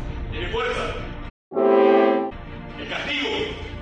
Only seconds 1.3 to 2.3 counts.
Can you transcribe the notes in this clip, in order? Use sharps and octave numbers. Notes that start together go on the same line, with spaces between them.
E2 A2 C4 E4 G4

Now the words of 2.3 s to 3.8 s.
¿El castigo?